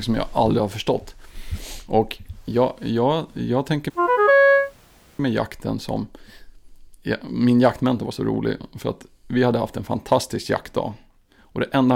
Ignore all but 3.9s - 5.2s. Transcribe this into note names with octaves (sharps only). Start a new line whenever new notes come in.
F4
B4
G#4
C#5